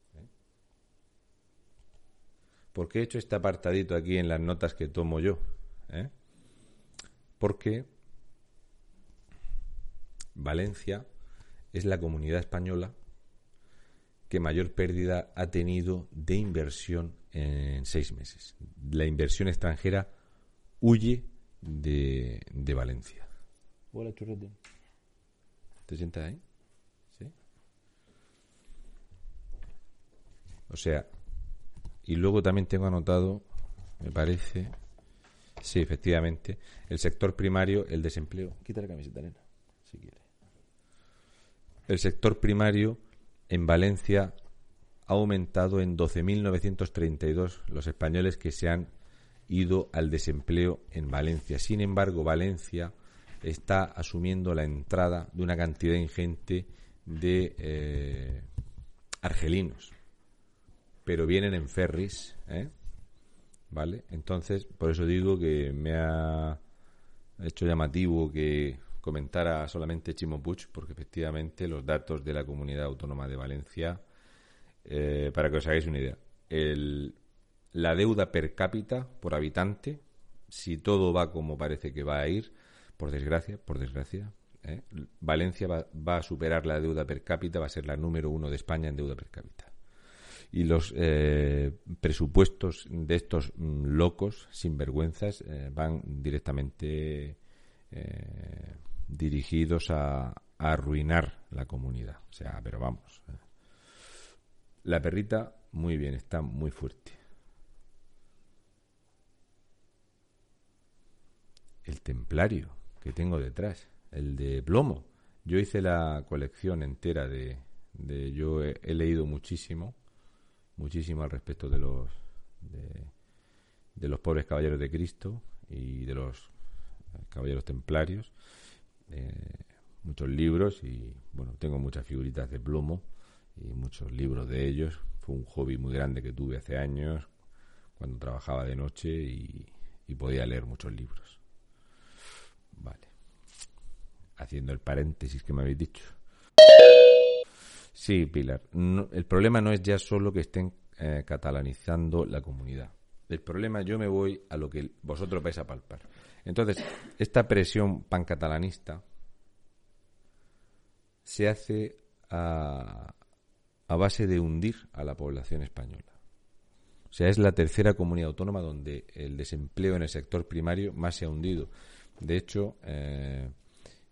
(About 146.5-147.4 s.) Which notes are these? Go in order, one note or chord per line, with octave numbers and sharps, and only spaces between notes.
D#5
C#5
B4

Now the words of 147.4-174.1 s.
Sí Pilar. El problema no es ya solo que estén eh, catalanizando la comunidad. El problema, yo me voy a lo que vosotros vais a palpar. Entonces, esta presión pancatalanista se hace a, a base de hundir a la población española. O sea, es la tercera comunidad autónoma donde el desempleo en el sector primario más se ha hundido. De hecho, eh,